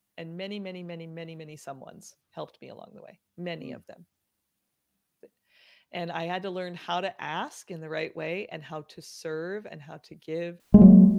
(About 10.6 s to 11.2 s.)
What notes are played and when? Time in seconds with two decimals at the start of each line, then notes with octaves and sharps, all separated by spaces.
10.74 G#3
10.78 A#3
10.81 F#3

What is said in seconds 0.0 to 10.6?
and many, many, many, many, many someone's helped me along the way. Many mm. of them. And I had to learn how to ask in the right way and how to serve and how to give